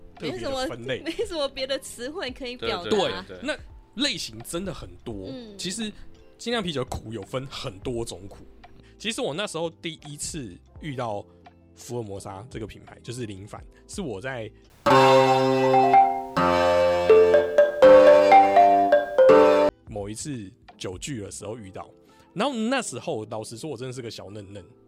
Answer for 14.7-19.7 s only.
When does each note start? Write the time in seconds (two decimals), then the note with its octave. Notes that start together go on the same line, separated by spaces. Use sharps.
14.86 A2
14.90 C3 A5
15.27 G5
15.63 A5
15.73 G5
15.83 F5
15.94 G5
16.37 F2
17.10 A4
17.34 D5
17.58 D5
17.82 G2 C5
18.07 D5
18.32 G5
18.56 F5
18.92 D5
19.18 C5
19.29 G2 A4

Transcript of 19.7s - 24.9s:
某一次酒聚的时候遇到。然后那时候老实说，我真的是个小嫩嫩，